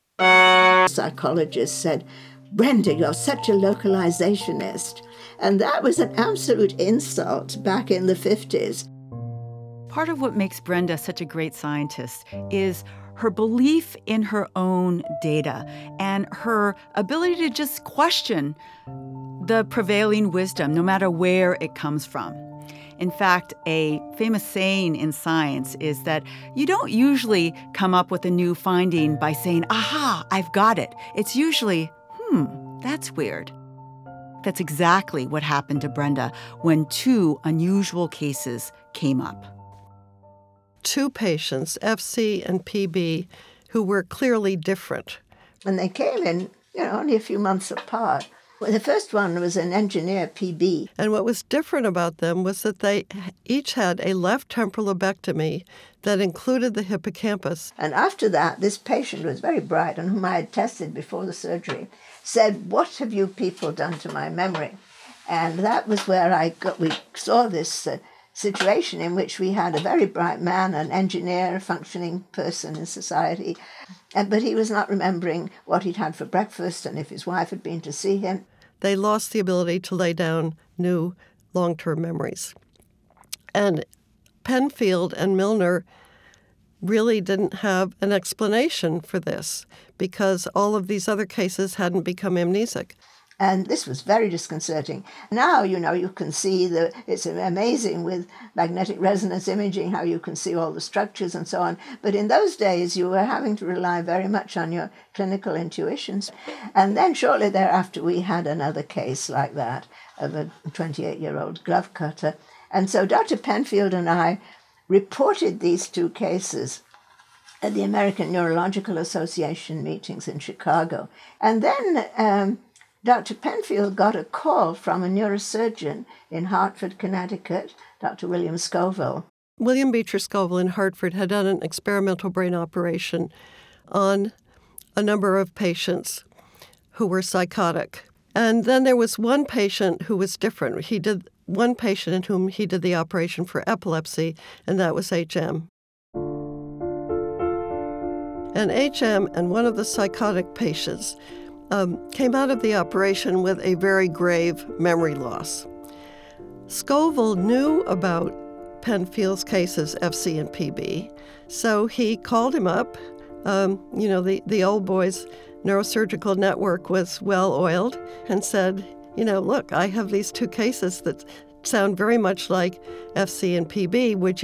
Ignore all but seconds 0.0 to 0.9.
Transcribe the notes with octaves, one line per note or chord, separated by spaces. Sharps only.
F#3 F#5